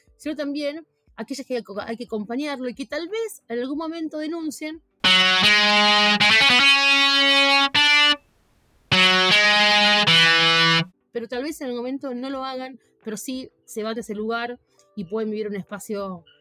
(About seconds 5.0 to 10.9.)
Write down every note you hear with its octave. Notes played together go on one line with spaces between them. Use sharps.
F#3
G#3
G#3
A3
C#4
B3
C#4
D4
F#3
G#3
E3